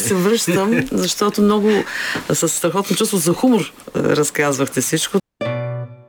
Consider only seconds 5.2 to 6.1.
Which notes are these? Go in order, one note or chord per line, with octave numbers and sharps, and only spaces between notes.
B2 D5